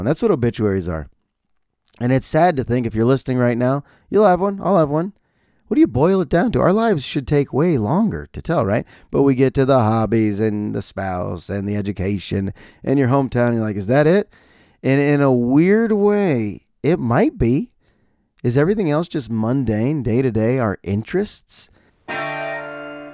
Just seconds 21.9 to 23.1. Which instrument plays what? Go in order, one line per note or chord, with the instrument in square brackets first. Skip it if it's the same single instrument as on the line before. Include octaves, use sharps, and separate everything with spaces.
[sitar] D3 A3 F4 [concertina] D#5 G5 A#5
[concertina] F6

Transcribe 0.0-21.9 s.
That's what obituaries are. And it's sad to think if you're listening right now, you'll have one, I'll have one. What do you boil it down to? Our lives should take way longer to tell, right? But we get to the hobbies and the spouse and the education and your hometown. You're like, is that it? And in a weird way, it might be. Is everything else just mundane, day to day, our interests?